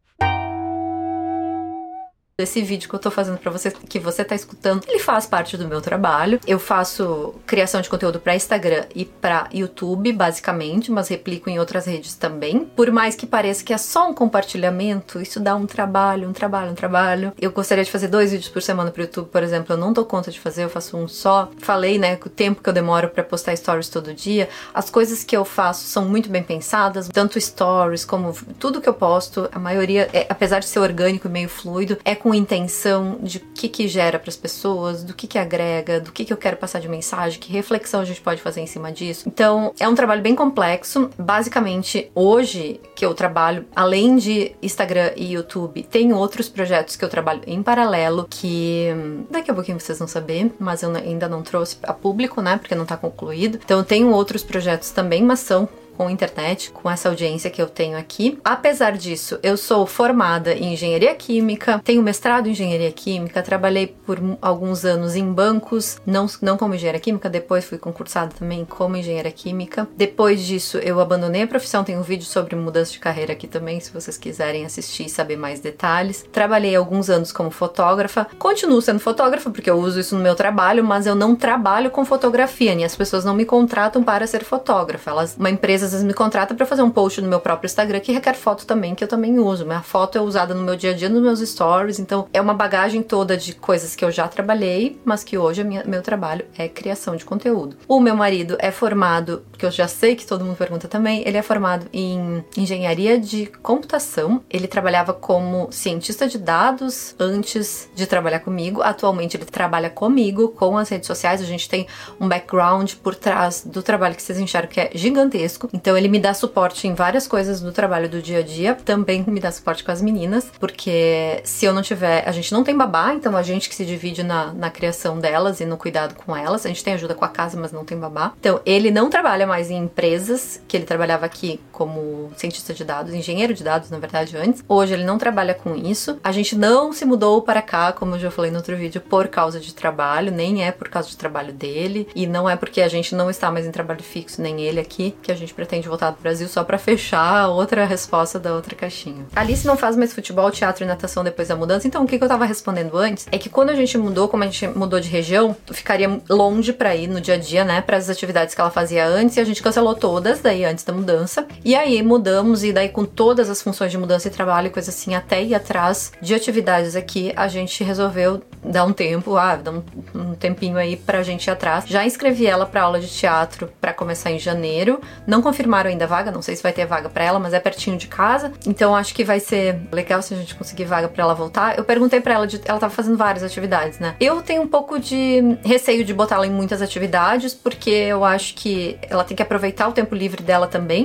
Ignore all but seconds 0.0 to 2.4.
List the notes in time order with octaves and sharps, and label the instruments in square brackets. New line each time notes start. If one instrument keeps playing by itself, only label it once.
[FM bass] F#2 [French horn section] E4 [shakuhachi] F#5 [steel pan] G5 A#5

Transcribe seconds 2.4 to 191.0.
Esse vídeo que eu tô fazendo para você, que você tá escutando, ele faz parte do meu trabalho. Eu faço criação de conteúdo para Instagram e para YouTube, basicamente, mas replico em outras redes também. Por mais que pareça que é só um compartilhamento, isso dá um trabalho, um trabalho, um trabalho. Eu gostaria de fazer dois vídeos por semana pro YouTube, por exemplo, eu não dou conta de fazer, eu faço um só. Falei, né, o tempo que eu demoro para postar stories todo dia. As coisas que eu faço são muito bem pensadas, tanto stories como tudo que eu posto, a maioria, é, apesar de ser orgânico e meio fluido, é com intenção de o que que gera para as pessoas, do que que agrega, do que que eu quero passar de mensagem, que reflexão a gente pode fazer em cima disso. Então, é um trabalho bem complexo. Basicamente, hoje que eu trabalho, além de Instagram e YouTube, tem outros projetos que eu trabalho em paralelo que daqui a pouquinho vocês vão saber, mas eu ainda não trouxe a público, né? Porque não tá concluído. Então eu tenho outros projetos também, mas são com internet, com essa audiência que eu tenho aqui. Apesar disso, eu sou formada em engenharia química, tenho mestrado em engenharia química, trabalhei por alguns anos em bancos, não, não como engenharia química, depois fui concursada também como engenharia química. Depois disso, eu abandonei a profissão, tenho um vídeo sobre mudança de carreira aqui também, se vocês quiserem assistir e saber mais detalhes. Trabalhei alguns anos como fotógrafa, continuo sendo fotógrafa porque eu uso isso no meu trabalho, mas eu não trabalho com fotografia, e as pessoas não me contratam para ser fotógrafa. Elas, uma empresa às vezes me contrata para fazer um post no meu próprio Instagram que requer foto também, que eu também uso. Minha foto é usada no meu dia a dia, nos meus stories, então é uma bagagem toda de coisas que eu já trabalhei, mas que hoje minha, meu trabalho é criação de conteúdo. O meu marido é formado, que eu já sei que todo mundo pergunta também, ele é formado em engenharia de computação. Ele trabalhava como cientista de dados antes de trabalhar comigo. Atualmente ele trabalha comigo com as redes sociais. A gente tem um background por trás do trabalho que vocês enxergam que é gigantesco. Então ele me dá suporte em várias coisas do trabalho do dia a dia, também me dá suporte com as meninas, porque se eu não tiver, a gente não tem babá, então a gente que se divide na, na criação delas e no cuidado com elas. A gente tem ajuda com a casa, mas não tem babá. Então ele não trabalha mais em empresas, que ele trabalhava aqui como cientista de dados, engenheiro de dados, na verdade, antes. Hoje ele não trabalha com isso. A gente não se mudou para cá, como eu já falei no outro vídeo, por causa de trabalho, nem é por causa de trabalho dele, e não é porque a gente não está mais em trabalho fixo, nem ele aqui, que a gente pretende voltar pro Brasil só para fechar outra resposta da outra caixinha. Alice não faz mais futebol, teatro e natação depois da mudança, então o que, que eu tava respondendo antes é que quando a gente mudou, como a gente mudou de região, ficaria longe para ir no dia a dia, né, para as atividades que ela fazia antes e a gente cancelou todas daí antes da mudança. E aí mudamos, e daí com todas as funções de mudança e trabalho e coisa assim, até ir atrás de atividades aqui, a gente resolveu dar um tempo, ah, dar um, um tempinho aí pra gente ir atrás. Já inscrevi ela pra aula de teatro para começar em janeiro. Não confirmaram ainda a vaga, não sei se vai ter vaga para ela, mas é pertinho de casa. Então acho que vai ser legal se a gente conseguir vaga para ela voltar. Eu perguntei para ela, de, ela tava fazendo várias atividades, né? Eu tenho um pouco de receio de botar ela em muitas atividades, porque eu acho que ela tem que aproveitar o tempo livre dela também.